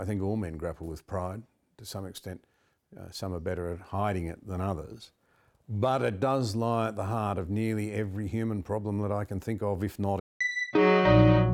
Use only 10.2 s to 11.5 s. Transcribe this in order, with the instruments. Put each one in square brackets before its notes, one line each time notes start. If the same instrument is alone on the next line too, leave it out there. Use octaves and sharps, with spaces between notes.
[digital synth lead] B6
[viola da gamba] F#3 [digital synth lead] D#4 [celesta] G#4
[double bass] A#1 [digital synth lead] D#4 [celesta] D5